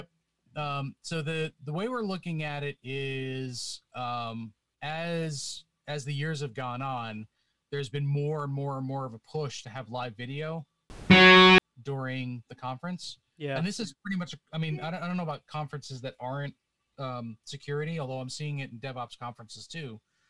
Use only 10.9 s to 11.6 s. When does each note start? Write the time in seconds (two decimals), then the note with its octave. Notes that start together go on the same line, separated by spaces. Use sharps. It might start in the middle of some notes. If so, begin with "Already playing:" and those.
11.11 F#3